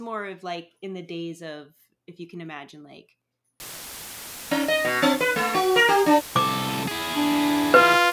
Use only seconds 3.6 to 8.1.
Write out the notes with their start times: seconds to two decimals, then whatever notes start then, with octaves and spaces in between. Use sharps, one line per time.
4.51 C#4
4.68 D#5
4.85 B2
5.02 C4
5.21 B4
5.36 A3
5.55 F#4
5.76 A#4
5.89 G4
6.06 D4
6.36 C2 A4 D6
6.88 E4 G#4
7.16 D4
7.74 F4 B4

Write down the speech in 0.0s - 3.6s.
more of like in the days of, if you can imagine, like